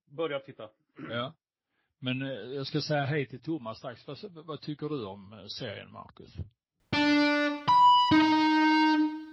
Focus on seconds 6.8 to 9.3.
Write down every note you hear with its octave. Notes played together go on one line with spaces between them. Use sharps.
D4
B5
D#4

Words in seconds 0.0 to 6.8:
börjar titta. Ja. Men eh, jag ska säga hej till Thomas strax. Vad, vad tycker du om eh, serien, Marcus?